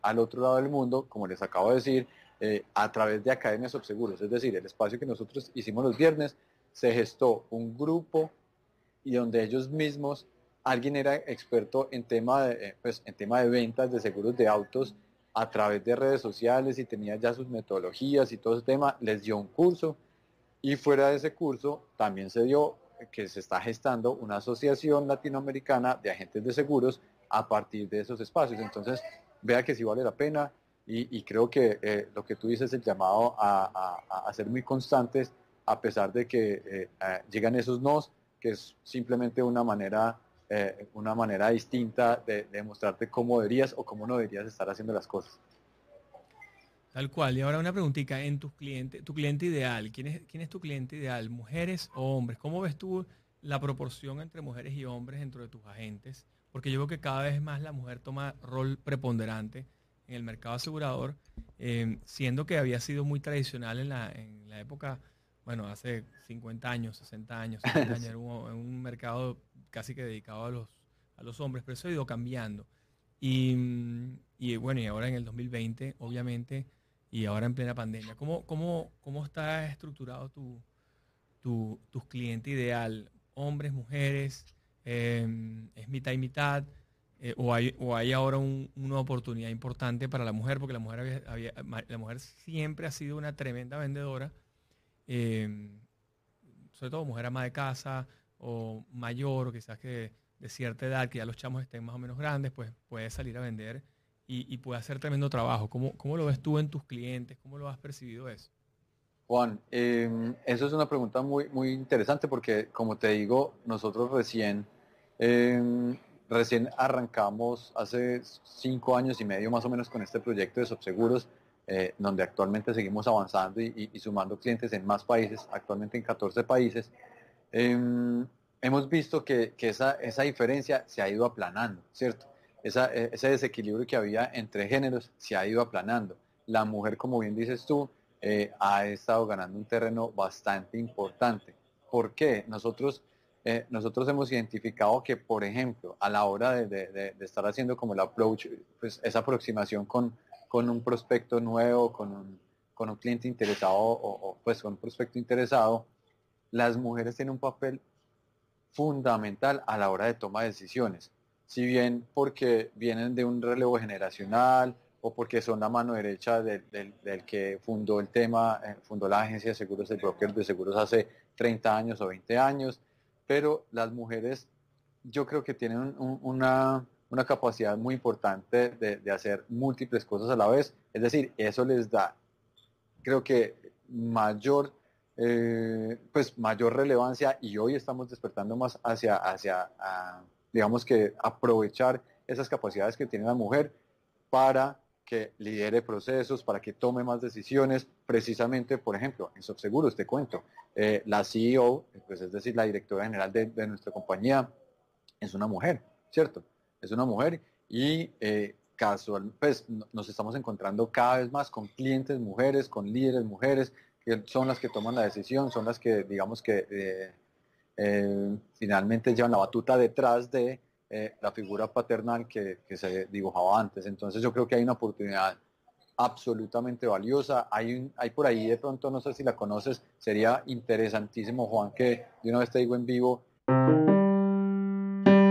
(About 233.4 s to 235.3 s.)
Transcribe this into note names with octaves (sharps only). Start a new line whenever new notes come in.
C3
D#3
G3
G3